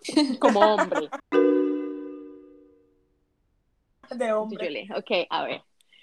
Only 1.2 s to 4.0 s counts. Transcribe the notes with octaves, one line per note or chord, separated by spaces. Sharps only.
D4 F#4 A#4 B4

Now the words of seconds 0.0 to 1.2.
como hombre.